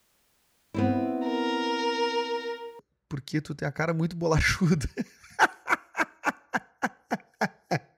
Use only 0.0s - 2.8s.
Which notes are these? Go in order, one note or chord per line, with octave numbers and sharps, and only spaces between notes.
B3 C4 E4
A#4